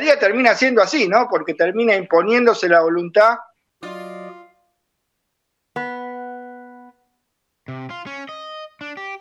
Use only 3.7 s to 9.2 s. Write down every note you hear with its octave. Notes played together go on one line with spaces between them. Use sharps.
F#3 F4 D5 D#5
B3
C3
F4
C#4
D#5
D4
G4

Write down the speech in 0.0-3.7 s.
día termina siendo así, ¿no? Porque termina imponiéndose la voluntad